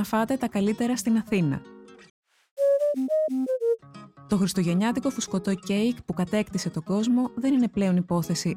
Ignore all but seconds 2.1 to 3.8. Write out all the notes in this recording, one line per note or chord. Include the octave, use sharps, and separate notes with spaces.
C#5
D5
C4
D#5
C4
C5
A#4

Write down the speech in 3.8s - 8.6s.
Το χριστουγεννιάτικο φουσκωτό κέικ που κατέκτησε τον κόσμο δεν είναι πλέον υπόθεση